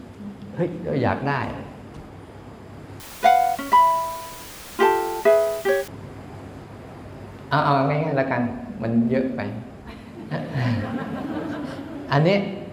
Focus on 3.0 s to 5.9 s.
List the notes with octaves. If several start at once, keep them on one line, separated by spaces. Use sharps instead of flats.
B4 F5 F#5
C#4
E5 B5
F4 G4 A4 A5
G#4 B4 E5
G4 C#5